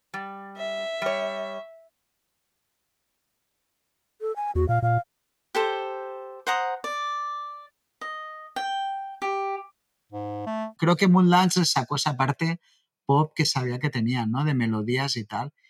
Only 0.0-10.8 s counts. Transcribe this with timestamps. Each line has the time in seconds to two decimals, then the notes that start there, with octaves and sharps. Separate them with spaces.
0.14 G3
0.57 E5
1.02 G3 C#5
4.21 A4
4.36 G#5
4.55 E2 F#4
4.69 A#2 F5
4.82 A#2 F5
5.55 G4 A4 C5
6.47 C5 F#5 A#5 D#6
6.84 D5
8.01 D#5
8.56 G5
9.22 G4
10.12 G#2
10.47 A3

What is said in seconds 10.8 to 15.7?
Creo que Moonlands sacó esa parte pop que sabía que tenían, ¿no? De melodías y tal.